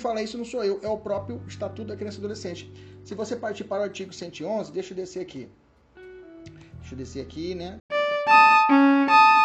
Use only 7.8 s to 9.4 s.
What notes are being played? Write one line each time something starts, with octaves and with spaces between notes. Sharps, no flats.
D5
A5 D#6
C#4
A5 D#6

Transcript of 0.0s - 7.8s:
fala isso não sou eu, é o próprio Estatuto da Criança e Adolescente. Se você partir para o artigo 111, deixa eu descer aqui. Deixa eu descer aqui, né?